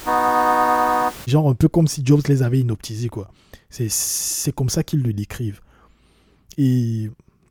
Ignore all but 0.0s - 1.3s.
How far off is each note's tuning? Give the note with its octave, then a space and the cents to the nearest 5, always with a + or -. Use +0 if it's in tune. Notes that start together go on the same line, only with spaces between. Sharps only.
B3 +0 D#4 +0 F#4 -20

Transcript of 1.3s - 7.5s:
Genre un peu comme si Jobs les avait inoptisés, quoi. C'est comme ça qu'ils le décrivent. Et